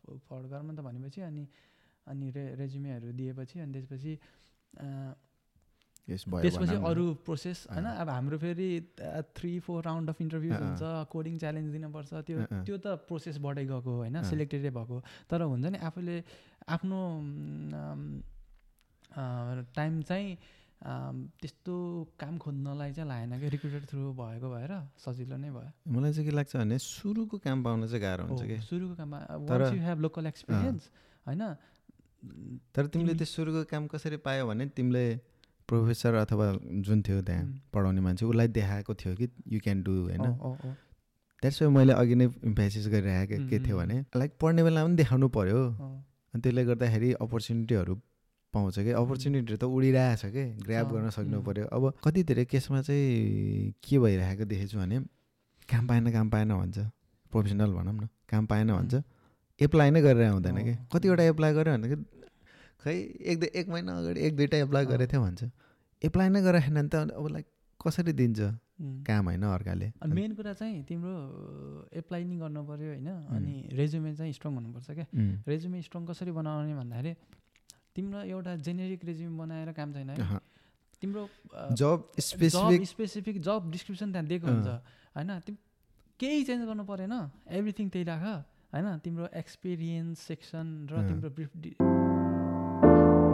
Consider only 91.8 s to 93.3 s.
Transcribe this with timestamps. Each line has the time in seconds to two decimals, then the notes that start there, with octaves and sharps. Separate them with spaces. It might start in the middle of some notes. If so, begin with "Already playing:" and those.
Already playing: G2 F3 C4 E4
92.82 E2 E3 A3 D4 F4